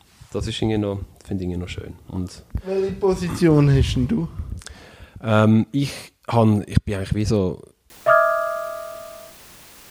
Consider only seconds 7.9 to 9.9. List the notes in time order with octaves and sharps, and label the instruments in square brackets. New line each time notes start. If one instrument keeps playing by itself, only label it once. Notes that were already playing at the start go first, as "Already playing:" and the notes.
[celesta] D#5 E5 D6 D#6 F6 G#6